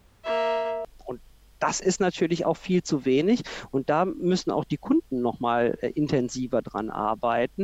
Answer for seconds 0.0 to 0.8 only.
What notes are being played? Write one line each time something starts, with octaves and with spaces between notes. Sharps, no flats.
A#3 E5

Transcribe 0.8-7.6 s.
Das ist natürlich auch viel zu wenig und da müssen auch die Kunden nochmal äh, intensiver dran arbeiten.